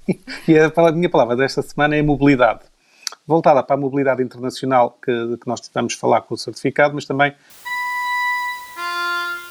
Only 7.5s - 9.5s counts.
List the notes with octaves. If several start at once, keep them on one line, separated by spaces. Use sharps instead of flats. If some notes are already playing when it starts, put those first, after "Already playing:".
B5
F4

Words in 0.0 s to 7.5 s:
e a, a minha palavra desta semana é mobilidade voltada para a mobilidade internacional que, que nós tentamos falar com o certificado, mas também